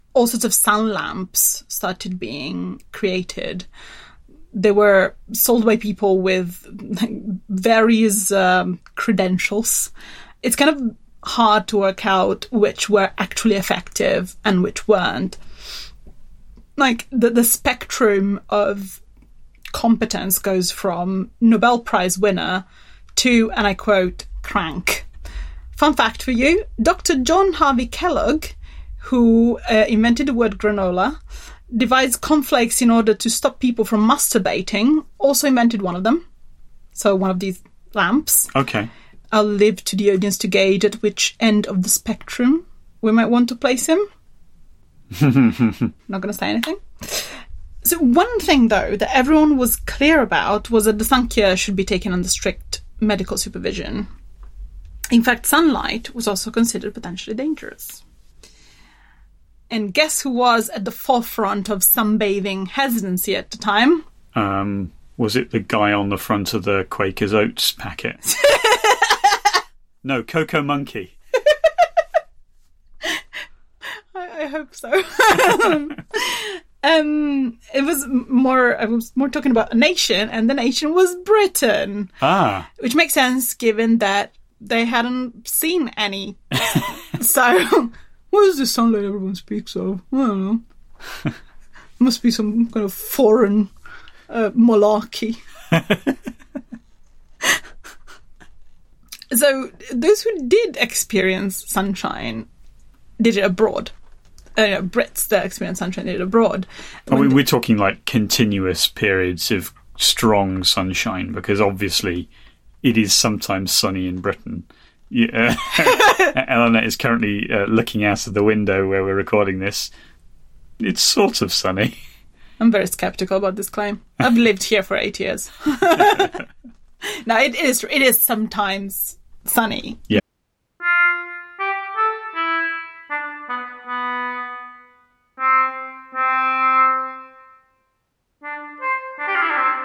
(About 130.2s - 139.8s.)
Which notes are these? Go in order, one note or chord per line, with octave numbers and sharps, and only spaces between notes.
F4
G4
A4
E4
D4
B3
B3
C4
C4
D4
C5
D4
G4
F4
E4
D4
C4